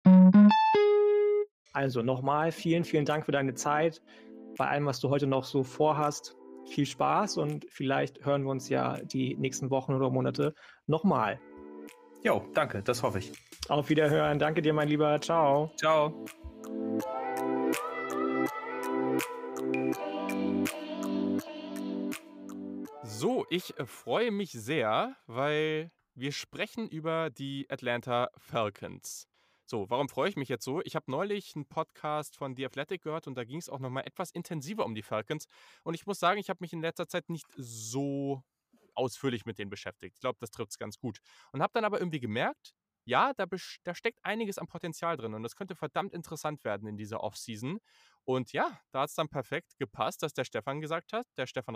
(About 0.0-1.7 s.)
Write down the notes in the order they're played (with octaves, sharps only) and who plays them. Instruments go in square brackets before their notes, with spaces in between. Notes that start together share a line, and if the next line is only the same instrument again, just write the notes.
[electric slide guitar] F#3
G#3
A5
G#4